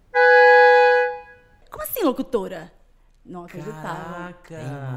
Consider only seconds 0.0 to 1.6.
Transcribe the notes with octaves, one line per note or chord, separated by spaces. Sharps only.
B4 G#5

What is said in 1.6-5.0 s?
Como assim locutora? Não acreditava. Caraca.